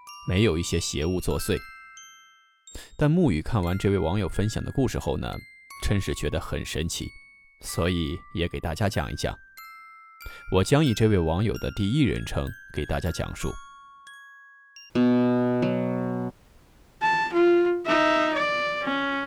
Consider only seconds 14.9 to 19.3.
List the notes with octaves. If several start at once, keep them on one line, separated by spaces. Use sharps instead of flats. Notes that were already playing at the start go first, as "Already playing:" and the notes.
B2
F#3
A5
F4
D#4 E5
D5
C#4